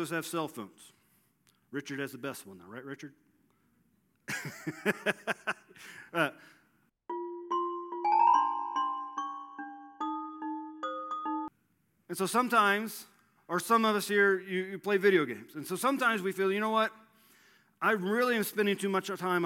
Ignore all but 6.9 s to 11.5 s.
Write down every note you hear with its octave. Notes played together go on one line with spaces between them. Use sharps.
F4
F4 C6
F4
G#5
A5
A#5
B5
D4 C6
D4 C6
D4 C#6
D4
D#4 D#6
D#4
C5 D#6
D#6
D#4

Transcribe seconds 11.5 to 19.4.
and so sometimes, or some of us here, you, you play video games. And so sometimes we feel, you know what? I really am spending too much time